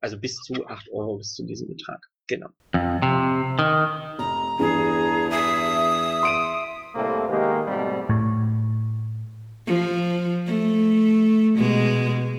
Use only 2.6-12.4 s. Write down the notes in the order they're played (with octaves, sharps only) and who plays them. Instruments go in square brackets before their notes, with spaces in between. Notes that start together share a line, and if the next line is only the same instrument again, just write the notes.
[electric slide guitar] F2
C3
D#3
[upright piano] F1 [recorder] A#5
[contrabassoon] E2 [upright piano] G2 E3 [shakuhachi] G#4
[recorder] E5 [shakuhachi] D#6
[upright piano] C6 D7 D#7
[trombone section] C2 A2 C3 A#3 C4 A4
D#3 G#3 A#3 B3 G4
G#2 B2 G3 A3 C4
[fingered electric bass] A2
[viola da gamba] F3
A3
B2 G#3